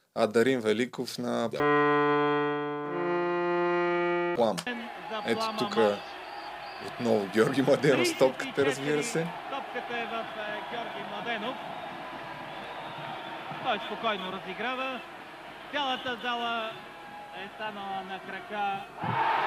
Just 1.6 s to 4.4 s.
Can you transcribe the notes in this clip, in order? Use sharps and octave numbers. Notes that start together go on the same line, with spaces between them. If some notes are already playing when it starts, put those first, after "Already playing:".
Already playing: D3
F3